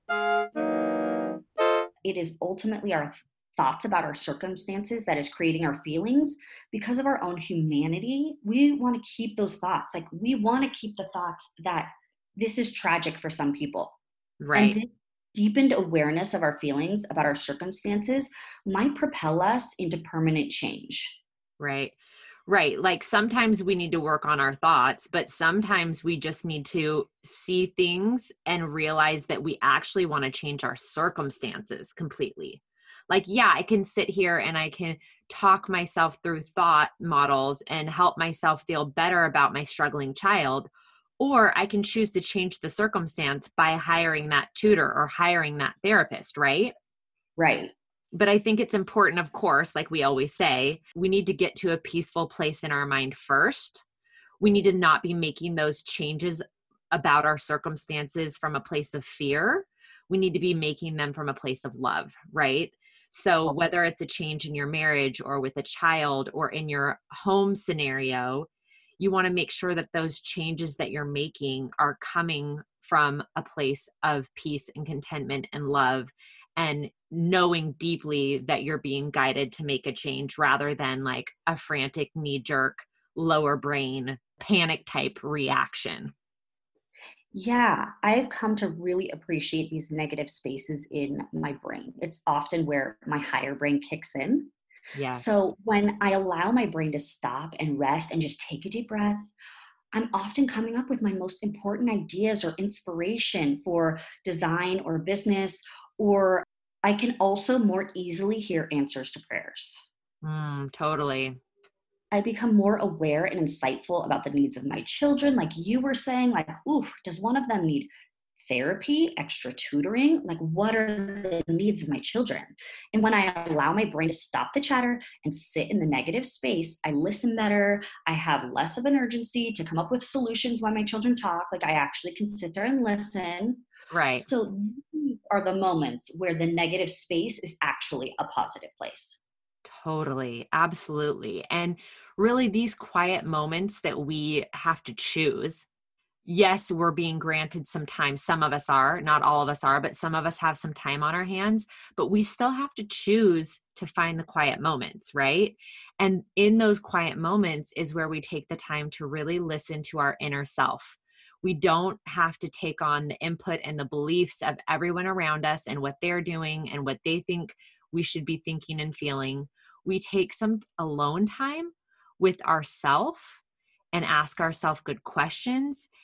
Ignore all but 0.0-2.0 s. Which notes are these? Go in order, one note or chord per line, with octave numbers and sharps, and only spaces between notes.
G#3 G#4 F5
E3 F#3 A#3 D#4
F4 A4 C5 D#5